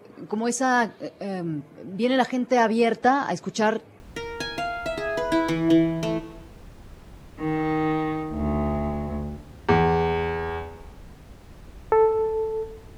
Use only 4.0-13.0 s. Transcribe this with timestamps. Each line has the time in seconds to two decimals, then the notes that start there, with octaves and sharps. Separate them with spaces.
4.16 A#4
4.40 G#5
4.58 F5
4.86 E5
4.97 G#4
5.17 B4
5.32 E4
5.48 E3
5.70 E3
6.03 A3
7.40 D#3
8.33 D2
9.69 E2
11.92 A4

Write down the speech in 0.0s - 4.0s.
como esa, eh, em, viene la gente abierta a escuchar